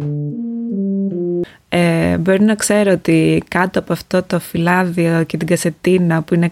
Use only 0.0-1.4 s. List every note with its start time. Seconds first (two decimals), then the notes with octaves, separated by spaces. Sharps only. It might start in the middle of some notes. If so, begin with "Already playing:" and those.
Already playing: D3
0.32 A#3
0.72 G3
1.11 F3